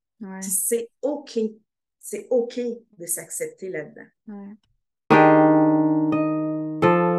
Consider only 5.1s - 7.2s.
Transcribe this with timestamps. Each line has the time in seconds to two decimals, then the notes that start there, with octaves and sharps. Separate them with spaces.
5.11 D#3 D4 G4 G#4
6.12 D#5
6.82 F3 A4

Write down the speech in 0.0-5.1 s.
Ouais, c'est OK. C'est OK de s'accepter là-dedans. ouais.